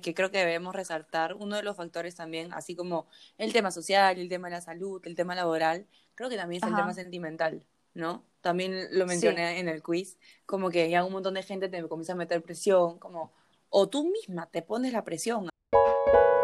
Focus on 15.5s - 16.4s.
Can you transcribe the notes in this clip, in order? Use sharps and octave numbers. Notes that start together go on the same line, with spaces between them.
A#4 C#5 E5 G#5 B5
C#5
A#4 B4 E5 G#5 B5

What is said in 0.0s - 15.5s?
creo que debemos resaltar, uno de los factores también, así como el tema social, el tema de la salud, el tema laboral, creo que también es el tema sentimental, ¿no? También lo mencioné en el quiz, como que ya un montón de gente te comienza a meter presión, como, o tú misma te pones la presión